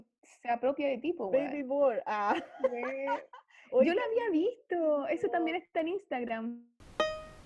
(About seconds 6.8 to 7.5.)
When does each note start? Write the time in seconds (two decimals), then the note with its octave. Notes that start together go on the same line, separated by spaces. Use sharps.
7.00 D#5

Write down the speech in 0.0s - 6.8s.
se apropia de ti, po, Baby. Boy. Ah. Yo Oye, lo había visto, eso también está en Instagram.